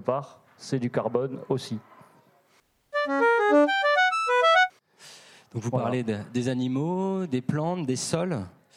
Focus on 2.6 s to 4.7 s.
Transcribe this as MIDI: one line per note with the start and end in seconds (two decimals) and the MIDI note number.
2.94 3.05 74
3.08 3.20 61
3.21 3.38 70
3.39 3.51 68
3.51 3.64 62
3.68 3.82 79
3.83 3.94 74
3.97 4.08 78
4.12 4.28 88
4.28 4.40 71
4.43 4.54 76
4.55 4.63 78